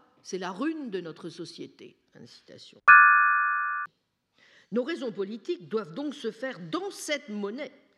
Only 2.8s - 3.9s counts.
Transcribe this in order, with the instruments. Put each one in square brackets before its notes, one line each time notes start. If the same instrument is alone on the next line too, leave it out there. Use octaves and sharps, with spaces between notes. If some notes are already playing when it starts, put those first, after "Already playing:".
[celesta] D6 F6 F#6 G#6 A6 D#7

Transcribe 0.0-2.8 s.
c'est la ruine de notre société.